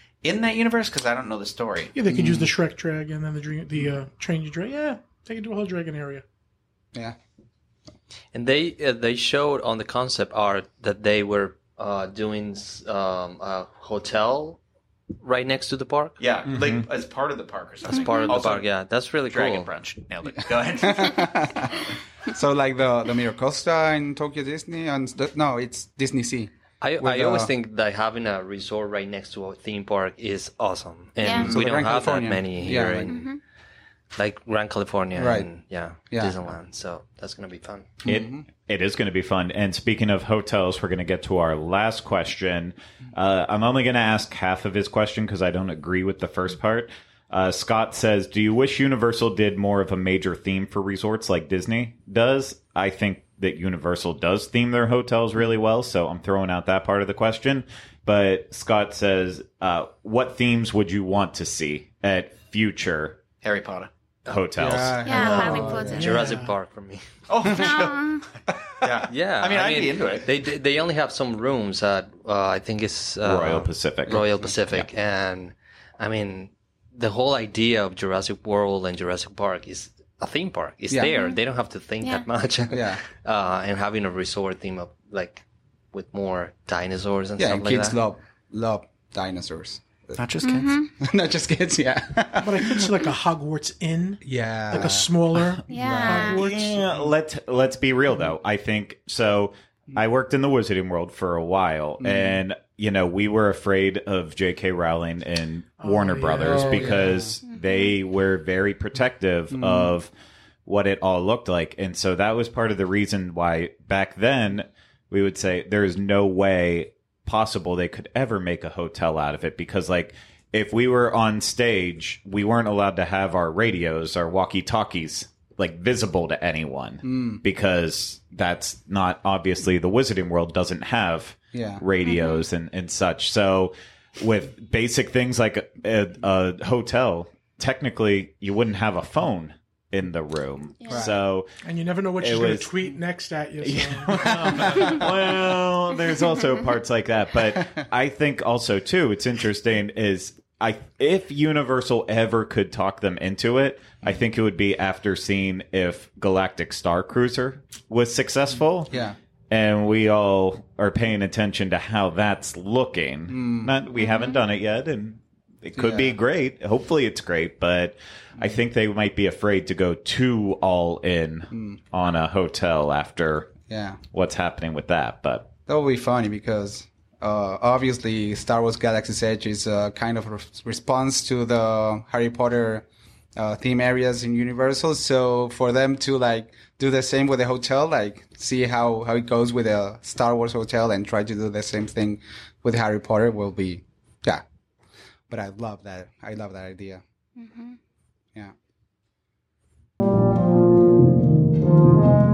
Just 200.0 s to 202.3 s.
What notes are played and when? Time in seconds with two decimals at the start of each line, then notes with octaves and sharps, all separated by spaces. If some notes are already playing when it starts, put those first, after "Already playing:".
Already playing: A#2 G3
200.13 A#1
200.34 A#1 F3
200.55 A#2
200.77 A#2
200.99 F1
201.19 D#3
201.41 D#2
201.62 D#2 F3
201.85 F1
201.94 G#3
202.05 F1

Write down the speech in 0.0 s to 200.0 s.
in that universe? Because I don't know the story. yeah, they could use the Shrek Dragon and the dream, the uh, Train Your Dragon. Yeah, they could do a whole dragon area. Yeah. And they uh, they showed on the concept art that they were uh, doing um, a hotel right next to the park. Yeah, like as part of the park or something. As part of the park, yeah, that's really Dragon cool. Brunch. Nailed it. Go ahead. So like the the Miracosta in Tokyo Disney and the, no, it's Disney Sea. I, With, I always uh, think that having a resort right next to a theme park is awesome, and Yeah. So we the don't Grand have that California. many Yeah. here in like Grand California, Right. And, yeah, Yeah. Disneyland. So that's gonna be fun. It it is going to be fun. And speaking of hotels, we're going to get to our last question. Uh, I'm only going to ask half of his question because I don't agree with the first part. Uh, Scott says, "Do you wish Universal did more of a major theme for resorts like Disney does?" I think that Universal does theme their hotels really well, so I'm throwing out that part of the question. But Scott says, uh, "What themes would you want to see at future Harry Potter. Hotels?" Yeah, Harry Potter. Jurassic Park for me. Oh, Um, yeah. Yeah, I mean, I'd be into it. They they they only have some rooms at uh, I think it's uh, Royal Pacific. Royal Pacific, and I mean the whole idea of Jurassic World and Jurassic Park is a theme park. It's Yeah. there. They don't have to think Yeah. that much. Yeah. uh, and having a resort theme of like with more dinosaurs and Yeah, stuff and like kids that. love love dinosaurs. Not just kids. Mm-hmm. Not just kids, yeah. But I could see like a Hogwarts Inn, yeah. like a smaller yeah. Hogwarts. Yeah, let's let's be real though. I think so. I worked in the Wizarding World for a while, mm-hmm. and you know we were afraid of J.K. Rowling and oh, Warner yeah. Brothers Oh, because mm-hmm. they were very protective of what it all looked like, and so that was part of the reason why back then we would say there is no way possible they could ever make a hotel out of it because like if we were on stage, we weren't allowed to have our radios, our walkie-talkies like visible to anyone hmm. because that's not obviously the wizarding world doesn't have Yeah. radios and, and such. So with basic things like a, a, a hotel, technically you wouldn't have a phone in the room. So And you never know what It she's going to tweet next at you. So. well, there's also parts like that, but I think also too, it's interesting is I if Universal ever could talk them into it, I think it would be after seeing if Galactic Star Cruiser was successful. Yeah. And we all are paying attention to how that's looking. Mm. Not we haven't mm-hmm. done it yet and it could be great. Hopefully it's great, but I think they might be afraid to go too all in on a hotel after Yeah. what's happening with that. But That would be funny because uh, obviously Star Wars Galaxy's Edge is a kind of re- response to the Harry Potter uh, theme areas in Universal. So for them to like do the same with the hotel, like see how, how it goes with a Star Wars hotel and try to do the same thing with Harry Potter will be, yeah. But I love that. I love that idea. Mm-hmm. Yeah.